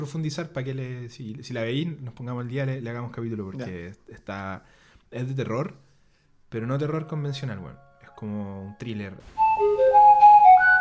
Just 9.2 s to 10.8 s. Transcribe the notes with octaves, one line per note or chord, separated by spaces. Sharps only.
A5
G#4
C5
G#5
G#5
F#5
F#6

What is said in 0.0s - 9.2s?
profundizar para que le, si, si la veis, nos pongamos al día, le, le hagamos capítulo porque está es de terror, pero no terror convencional, weón. Es como un thriller